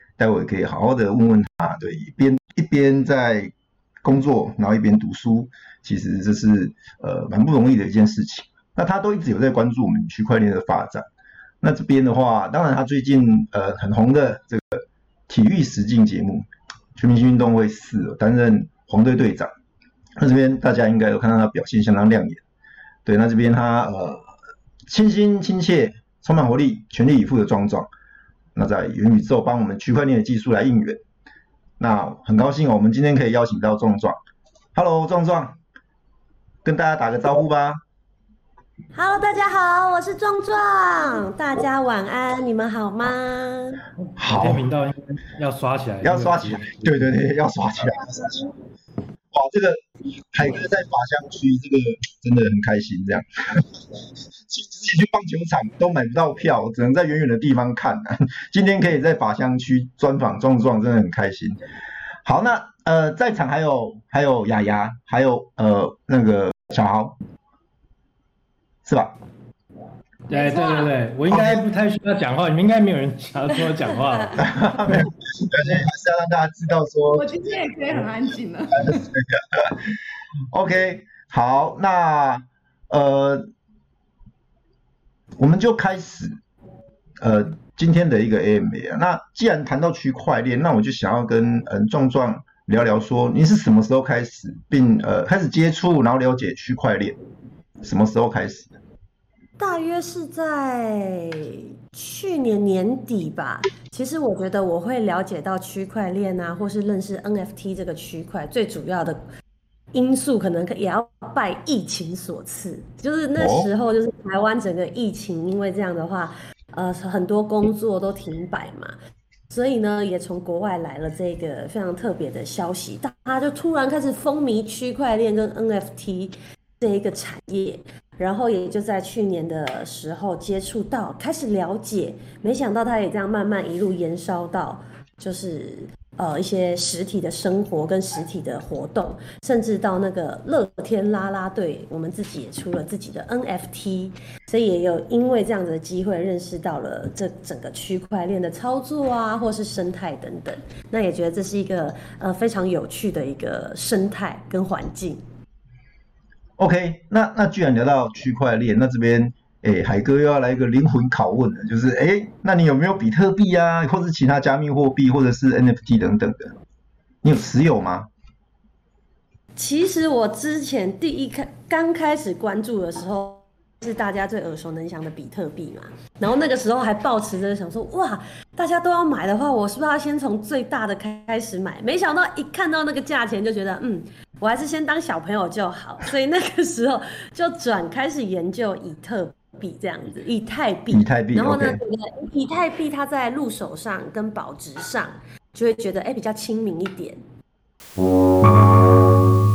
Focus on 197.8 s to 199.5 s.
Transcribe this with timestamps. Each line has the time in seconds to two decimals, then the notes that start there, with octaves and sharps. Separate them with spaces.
197.99 F#2
198.42 G#2 C#6 D6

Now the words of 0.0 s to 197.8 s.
待会可以好好的问问他，对，一边一边在工作，然后一边读书，其实这是呃蛮不容易的一件事情。那他都一直有在关注我们区块链的发展。那这边的话，当然他最近呃很红的这个体育实境节目《全明星运动会四》担任黄队队长。那这边大家应该有看到他表现相当亮眼。对，那这边他呃清新亲切、充满活力、全力以赴的壮壮。那在元宇宙帮我们区块链的技术来应援，那很高兴哦，我们今天可以邀请到壮壮。Hello，壮壮，跟大家打个招呼吧。Hello，大家好，我是壮壮，大家晚安，你们好吗？好，频道要刷起来，要刷起来，对对对，要刷起来。哇，这个海哥在法香区，这个真的很开心。这样，去自己去棒球场都买不到票，只能在远远的地方看。今天可以在法香区专访壮壮，真的很开心。好，那呃，在场还有还有雅雅，还有呃那个小豪，是吧？对对对对，我应该不太需要讲话，你们应该没有人想要跟我讲话。没有，而且还是要让大家知道说，我今天也可以很安静了。OK，好，那 呃，我们就开始 呃今天的一个 AMA 啊。那既然谈到区块链，那我就想要跟嗯壮壮聊聊说，你是什么时候开始并呃开始接触，然后了解区块链？什么时候开始的？大约是在去年年底吧。其实我觉得我会了解到区块链啊，或是认识 NFT 这个区块，最主要的 因素可能也要拜疫情所赐。就是那时候，就是台湾整个疫情，因为这样的话，呃，很多工作都停摆嘛，所以呢，也从国外来了这个非常特别的消息，大家就突然开始风靡区块链跟 NFT。这一个产业，然后也就在去年的时候接触到，开始了解，没想到它也这样慢慢一路延烧到，就是 呃一些实体的生活跟实体的活动，甚至到那个乐天啦啦队，我们自己也出了自己的 NFT，所以也有因为这样子的机会认识到了这整个区块链的操作啊，或是生态等等，那也觉得这是一个呃非常有趣的一个生态跟环境。OK，那那既然聊到区块链，那这边诶海哥又要来一个灵魂拷问了，就是诶那你有没有比特币啊，或是其他加密货币，或者是 NFT 等等的？你有持有吗？其实我之前第一开刚开始关注的时候。是大家最耳熟能详的比特币嘛，然后那个时候还抱持着想说，哇，大家都要买的话，我是不是要先从最大的开始买？没想到一看到那个价钱，就觉得，嗯，我还是先当小朋友就好。所以那个时候就转开始研究以特币这样子，以太币，以太币。然后呢以太币它在入手上跟保值上，就会觉得哎、欸、比较亲民一点。